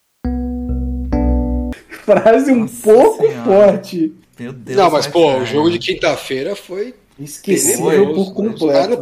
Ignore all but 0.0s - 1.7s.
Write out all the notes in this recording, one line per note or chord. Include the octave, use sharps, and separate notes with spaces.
C2 B3
C2
B1 B3 D4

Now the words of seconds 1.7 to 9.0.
frase um Nossa pouco Senhora. forte. Meu Deus. Não, mas Matt pô, o Ryan. jogo de quinta-feira foi. Esqueceu por Os caras não completo.